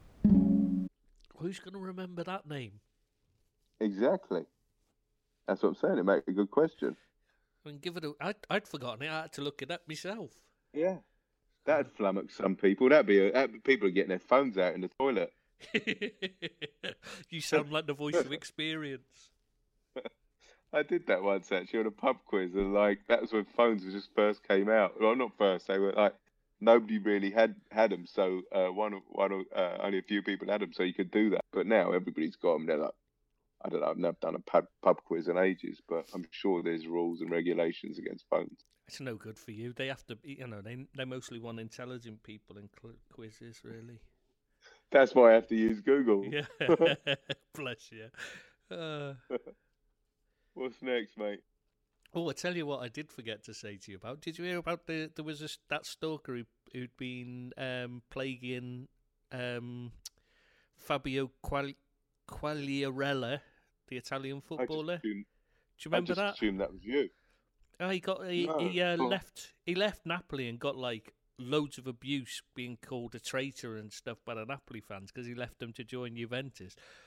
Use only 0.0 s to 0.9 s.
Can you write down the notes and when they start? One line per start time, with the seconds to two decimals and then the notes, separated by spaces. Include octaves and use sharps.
0.24 G#3
0.29 F#3
0.34 C#4